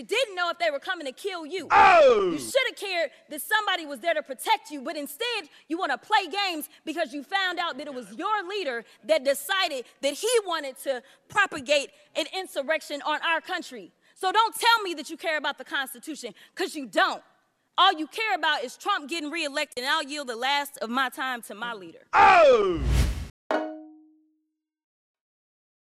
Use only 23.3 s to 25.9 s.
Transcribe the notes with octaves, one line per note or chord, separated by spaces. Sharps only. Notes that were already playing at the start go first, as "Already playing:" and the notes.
D#4 F#5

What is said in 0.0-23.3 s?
didn't know if they were coming to kill you. Oh! You should have cared that somebody was there to protect you, but instead you want to play games because you found out that it was your leader that decided that he wanted to propagate an insurrection on our country. So don't tell me that you care about the Constitution, because you don't. All you care about is Trump getting reelected, and I'll yield the last of my time to my leader. Oh!